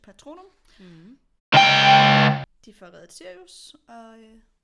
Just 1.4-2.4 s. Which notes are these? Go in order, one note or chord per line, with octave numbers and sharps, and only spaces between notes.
C#2 G5